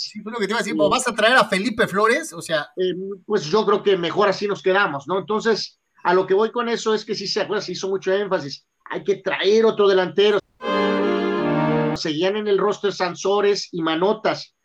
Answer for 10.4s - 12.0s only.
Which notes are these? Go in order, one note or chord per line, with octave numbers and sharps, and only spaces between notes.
G3 A#3 D4 G#4 C5
F4 G#4
D#3 A#3 D4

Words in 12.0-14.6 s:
Seguían en el roster Sansores y Manotas.